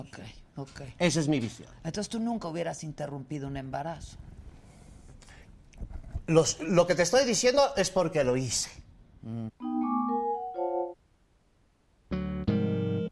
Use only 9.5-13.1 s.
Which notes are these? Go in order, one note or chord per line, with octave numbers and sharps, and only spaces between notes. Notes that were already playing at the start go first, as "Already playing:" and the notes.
B3 D#4 G5
A3 B3 G#5 C#6 D6
A#4 G#5
F#5
F4 C5 C#5 F5 F#5 A5
D2 F#3
G#2 C3 F3 G3 G#3 A#4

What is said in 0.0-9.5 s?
Ok, ok. Esa es mi visión. Entonces tú nunca hubieras interrumpido un embarazo. Los- lo que te estoy diciendo es porque lo hice.